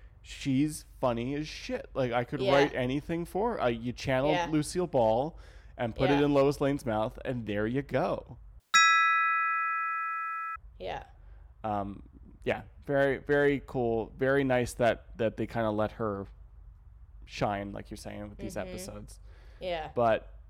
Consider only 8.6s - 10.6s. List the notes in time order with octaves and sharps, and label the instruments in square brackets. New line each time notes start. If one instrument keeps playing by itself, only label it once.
[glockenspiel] E6 G#6 B6 D#7